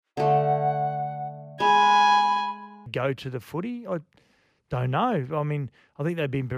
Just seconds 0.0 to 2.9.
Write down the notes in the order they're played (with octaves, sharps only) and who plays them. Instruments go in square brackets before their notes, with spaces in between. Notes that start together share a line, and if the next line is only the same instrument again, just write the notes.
[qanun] D3 A3 [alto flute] F#5
[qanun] G#3 [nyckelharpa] G#5 [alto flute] B5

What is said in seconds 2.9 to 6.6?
go to the footy? I don't know. I mean, I think they'd be